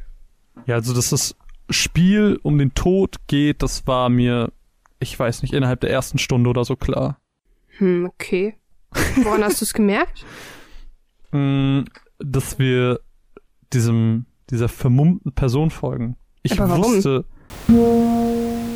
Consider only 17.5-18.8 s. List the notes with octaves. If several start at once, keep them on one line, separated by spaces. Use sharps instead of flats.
A#3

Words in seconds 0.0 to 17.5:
Ja, also dass das Spiel um den Tod geht, das war mir, ich weiß nicht, innerhalb der ersten Stunde oder so klar. Hm, okay. Woran hast du's gemerkt? Hm, dass wir diesem, dieser vermummten Person folgen. Ich wusste,